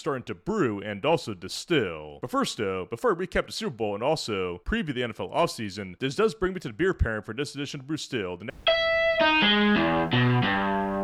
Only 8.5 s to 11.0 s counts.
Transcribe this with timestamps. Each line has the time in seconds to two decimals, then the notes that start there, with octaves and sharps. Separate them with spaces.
8.68 E5
9.21 D#4
9.42 G#3
9.76 E2
10.13 B2
10.42 G2